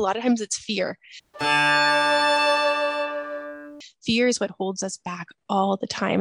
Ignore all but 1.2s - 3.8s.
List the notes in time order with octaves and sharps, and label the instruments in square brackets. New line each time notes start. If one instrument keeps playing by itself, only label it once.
[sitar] D3 [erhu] D5 [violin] A5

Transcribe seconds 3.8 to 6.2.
Fear is what holds us back all the time.